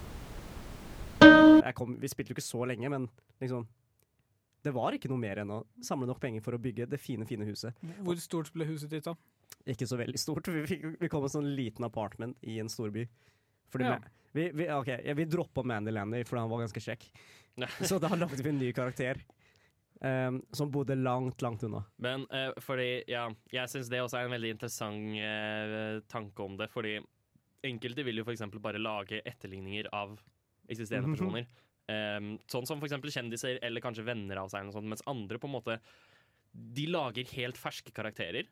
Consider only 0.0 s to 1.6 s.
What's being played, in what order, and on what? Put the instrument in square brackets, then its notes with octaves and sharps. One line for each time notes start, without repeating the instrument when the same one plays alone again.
[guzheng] D#4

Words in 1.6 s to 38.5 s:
Jeg kom, vi spilte jo ikke så lenge, men liksom Det var ikke noe mer enn å samle nok penger for å bygge det fine, fine huset. Hvor stort ble huset ditt, da? Ikke så veldig stort. Vi, fikk, vi kom med en sånn liten apartment i en storby. Fordi Ja. Vi, vi, okay, ja, vi droppa Mandy Landy fordi han var ganske kjekk. Så da lagde vi en ny karakter. um, som bodde langt, langt unna. Men uh, fordi, ja, jeg syns det også er en veldig interessant uh, tanke om det. Fordi enkelte vil jo f.eks. bare lage etterligninger av eksisterende Mhm. personer. Um, sånn som f.eks. kjendiser eller kanskje venner av seg, eller noe sånt, mens andre på en måte de lager helt ferske karakterer.